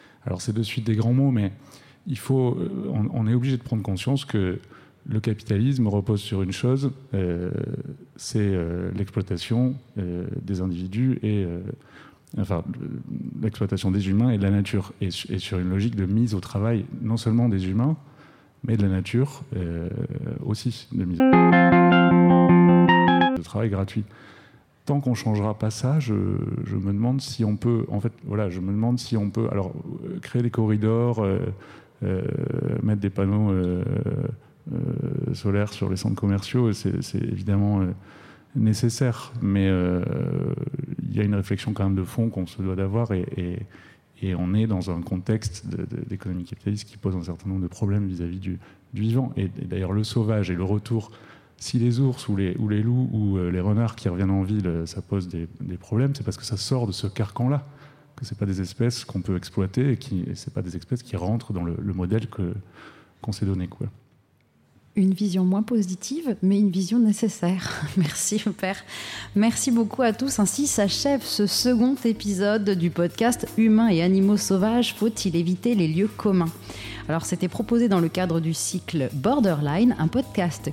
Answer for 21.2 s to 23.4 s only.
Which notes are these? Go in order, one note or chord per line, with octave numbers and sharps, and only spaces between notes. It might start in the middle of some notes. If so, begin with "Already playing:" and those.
Already playing: C4
F3 G#4
C4 F4
F3 F4
C4 F5
F3
C4
F3
C4
F3 A#5
C4 G#5
G#5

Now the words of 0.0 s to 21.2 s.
alors c'est de suite des grands mots, mais il faut, on, est obligé de prendre conscience que le capitalisme repose sur une chose, c'est l'exploitation des individus et enfin l'exploitation des humains et de la nature, et, sur une logique de mise au travail non seulement des humains, mais de la nature euh, aussi, de mise